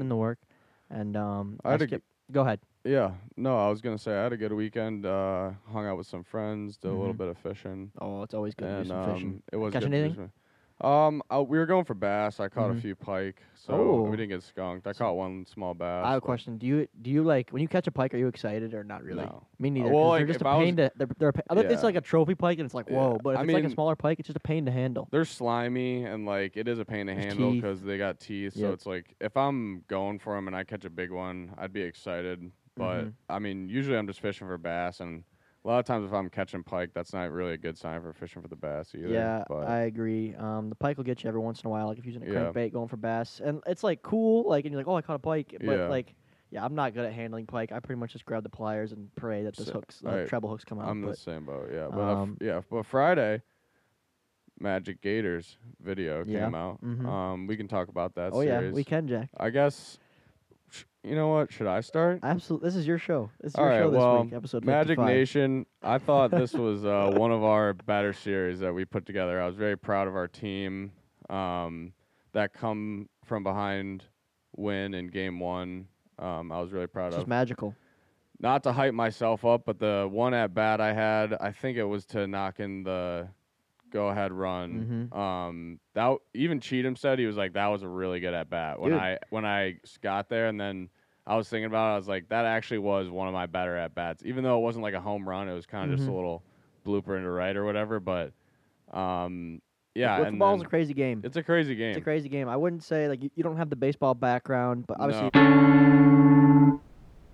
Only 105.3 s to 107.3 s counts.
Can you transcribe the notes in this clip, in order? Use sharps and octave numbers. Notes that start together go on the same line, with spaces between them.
D3 C#4 A4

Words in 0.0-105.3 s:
in the work, and um, I had to skip- Go ahead. Yeah, no, I was gonna say I had a good weekend. Uh, hung out with some friends, did a little Mhm. bit of fishing, Oh, it's always good to and do some um, fishing. it was Catch to anything? Um, I, we were going for bass. I caught Mhm. a few pike, so Oh. we didn't get skunked. I caught one small bass. I have a but- question. Do you do you like when you catch a pike? Are you excited or not really? No. Me neither. Uh, 'cause well, they're like, just if a I was- pain to. They're, they're a pa- It's Yeah. like a trophy pike, and it's like Yeah. whoa. But if I it's like a mean- smaller pike, it's just a pain to handle. They're slimy and like it is a pain to There's handle teeth. because they got teeth. So Yep. it's like if I'm going for them and I catch a big one, I'd be excited. But Mhm. I mean, usually I'm just fishing for bass, and a lot of times if I'm catching pike, that's not really a good sign for fishing for the bass either. Yeah, but I agree. Um, the pike will get you every once in a while, like if you're using a Yeah. crankbait going for bass, and it's like cool, like and you're like, oh, I caught a pike, but Yeah. like, yeah, I'm not good at handling pike. I pretty much just grab the pliers and pray that this hooks, uh, alright. treble hooks come out. I'm the same boat. Yeah, but um, yeah, but Friday, Magic Gators video Yeah, came out. mhm. Um, we can talk about that. oh yeah, we can, Jack. I guess. You know what? Should I start? Absolutely, this is your show. This is All your right. show this well, week, episode Magic 55. Nation. I thought this was uh, one of our better series that we put together. I was very proud of our team. Um, that come from behind win in game one. Um, I was really proud It's of. just magical. not to hype myself up, but the one at bat I had, I think it was to knock in the go ahead run. Mhm. Um, that even Cheatham said he was like that was a really good at bat when Dude. I when I got there, and then I was thinking about it. I was like that actually was one of my better at bats, even though it wasn't like a home run. It was kind of just a Mhm. little blooper into right or whatever. But um, yeah, ball's a crazy game. it's a crazy game. It's a crazy game. I wouldn't say like you, you don't have the baseball background, but obviously No.